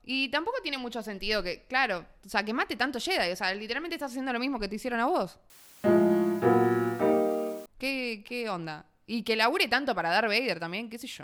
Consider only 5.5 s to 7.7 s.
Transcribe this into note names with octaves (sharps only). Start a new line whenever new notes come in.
A2 F3 G#3
A#2 F#3 B3
G3 A#3 D#4 G4